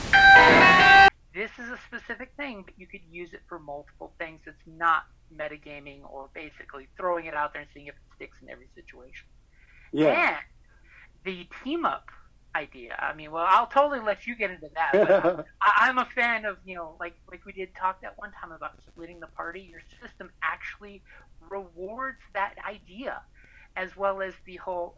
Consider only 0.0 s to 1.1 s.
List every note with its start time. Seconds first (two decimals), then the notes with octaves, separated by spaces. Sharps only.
0.14 G5
0.36 D#4 B4
0.49 F2 A2
0.61 F#4
0.80 G4